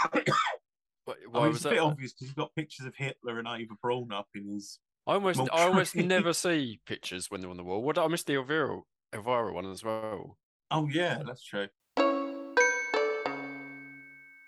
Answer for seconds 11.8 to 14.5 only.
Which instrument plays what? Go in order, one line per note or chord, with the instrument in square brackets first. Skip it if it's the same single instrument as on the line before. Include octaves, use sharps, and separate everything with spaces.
[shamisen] C#4 E4 C#5
[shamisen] B4 [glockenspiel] G6 C#7
[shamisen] A4 D5
C#3